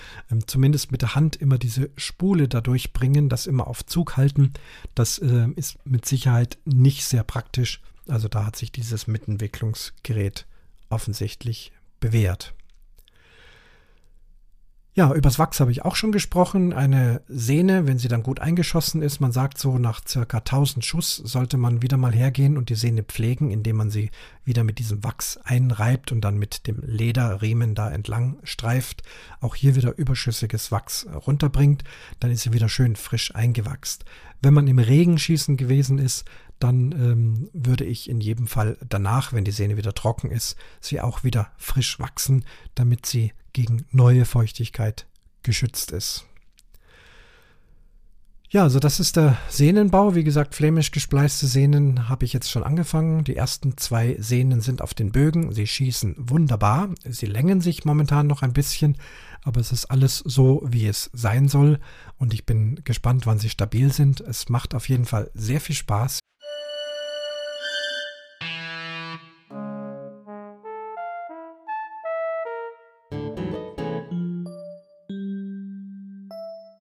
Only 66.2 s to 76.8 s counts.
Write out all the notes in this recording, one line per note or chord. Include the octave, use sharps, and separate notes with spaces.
D5 F#6
F#6 G6 A6
E3
C#3 G#3
G#3
A4
F5
E4
A5
E5
A#4
D2 A2 D3
D2 G#2 E3 F#3 G3
A4 B4 D5 D#5
C3 E3 A3 B3 C#4 G#4
F3
D5
G3
E5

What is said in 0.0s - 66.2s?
ähm, zumindest mit der Hand immer diese Spule dadurch bringen, das immer auf Zug halten. Das äh, ist mit Sicherheit nicht sehr praktisch. Also da hat sich dieses Mitentwicklungsgerät offensichtlich bewährt. Ja, übers Wachs habe ich auch schon gesprochen. Eine Sehne, wenn sie dann gut eingeschossen ist, man sagt so nach circa 1000 Schuss sollte man wieder mal hergehen und die Sehne pflegen, indem man sie wieder mit diesem Wachs einreibt und dann mit dem Lederriemen da entlang streift. Auch hier wieder überschüssiges Wachs runterbringt, dann ist sie wieder schön frisch eingewachst. Wenn man im Regenschießen gewesen ist, dann ähm, würde ich in jedem Fall danach, wenn die Sehne wieder trocken ist, sie auch wieder frisch wachsen, damit sie gegen neue Feuchtigkeit geschützt ist. Ja, also das ist der Sehnenbau. Wie gesagt, flämisch gespleiste Sehnen habe ich jetzt schon angefangen. Die ersten zwei Sehnen sind auf den Bögen. Sie schießen wunderbar. Sie längen sich momentan noch ein bisschen, aber es ist alles so, wie es sein soll. Und ich bin gespannt, wann sie stabil sind. Es macht auf jeden Fall sehr viel Spaß.